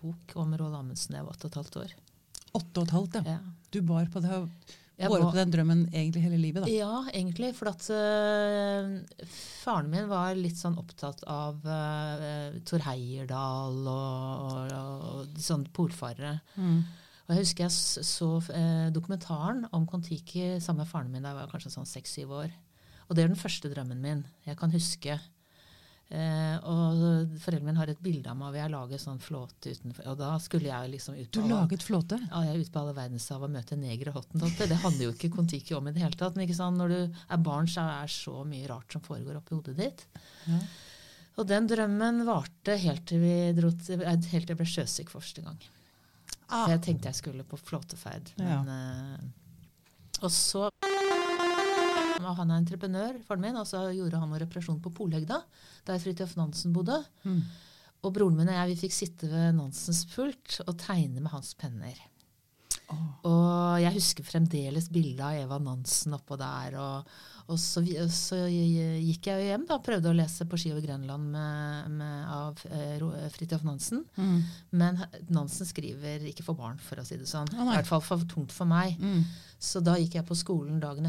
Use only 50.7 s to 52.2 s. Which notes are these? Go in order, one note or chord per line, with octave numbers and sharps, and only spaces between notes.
G4
F4
F4
G4
F4
E4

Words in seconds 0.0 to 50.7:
bok om Roald Amundsen da jeg var åtte og et halvt år. Åtte og et halvt, ja. Ja. Du bar på, det, bar på den drømmen egentlig hele livet, da. Ja, egentlig. For at uh, faren min var litt sånn opptatt av uh, Tor Heyerdahl og, og, og sånne polfarere. Mm. Og jeg husker jeg så uh, dokumentaren om Kon-Tiki sammen med faren min da jeg var kanskje sånn seks-syv år. Og det er den første drømmen min jeg kan huske. Eh, og foreldrene mine har et bilde av meg hvor jeg lager sånn flåte utenfor. Og da skulle jeg liksom ut Du på Du laget flåte? ja, jeg er ute på alle verdenshav og møter negre hottentotter. Det handler jo ikke Kon-Tiki om i det hele tatt. Men ikke sant? når du er barn, så er det så mye rart som foregår oppi hodet ditt. Ja. Og den drømmen varte helt til, til, eh, helt til jeg ble sjøsyk for første gang. Ah. For jeg tenkte jeg skulle på flåteferd. Men, eh, og så